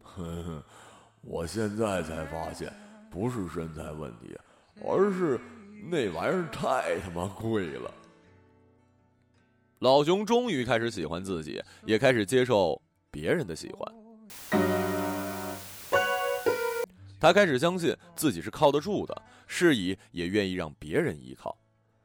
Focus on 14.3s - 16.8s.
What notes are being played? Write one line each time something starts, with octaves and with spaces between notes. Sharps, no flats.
G2 F#3 D#5 A#6
B4 C#5 F#5 F#6
A#4 B4